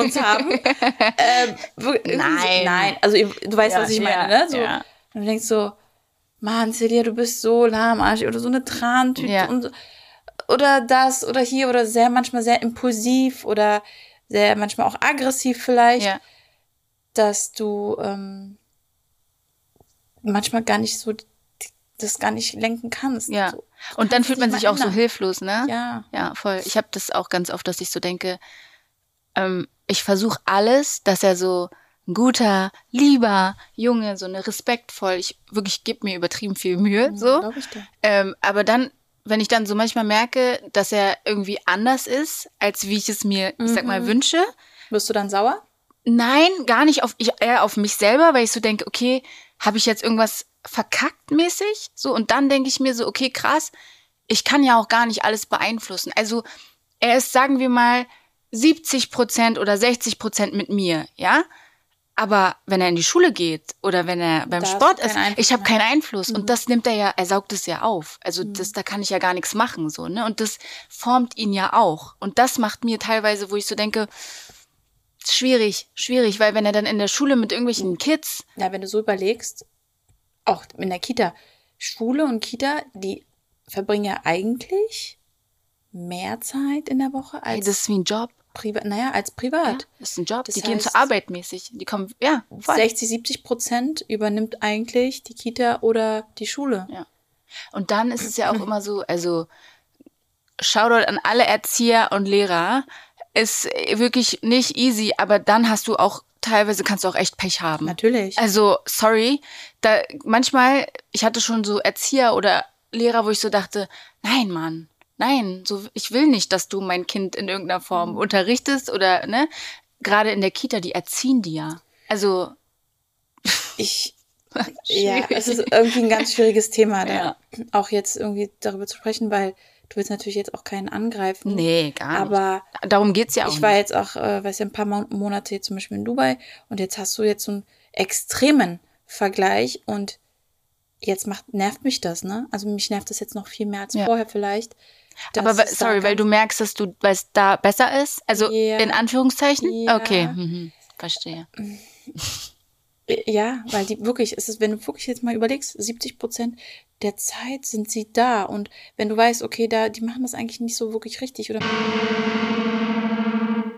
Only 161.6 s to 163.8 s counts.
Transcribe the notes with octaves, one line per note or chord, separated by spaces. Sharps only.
A3 A#3